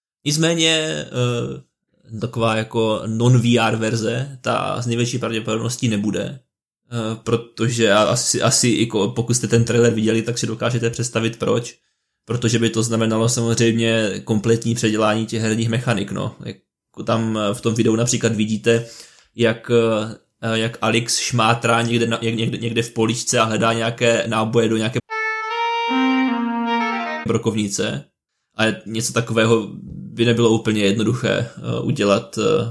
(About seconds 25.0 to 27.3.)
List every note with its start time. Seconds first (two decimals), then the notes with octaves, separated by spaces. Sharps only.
25.11 A4
25.42 A4
25.50 A#4
25.90 C4
26.28 A#3
26.66 A#4
26.80 A4
26.92 G4
26.99 F4
27.06 D#4